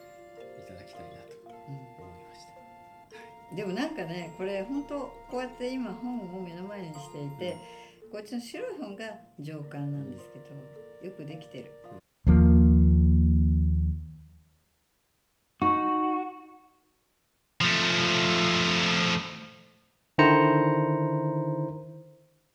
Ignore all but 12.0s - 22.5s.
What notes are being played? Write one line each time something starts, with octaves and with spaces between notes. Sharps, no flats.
D#2 F3 A#3
D#4 F#4 C#6
F3 A3
D3 D#3 E4 C5 A#5 C#7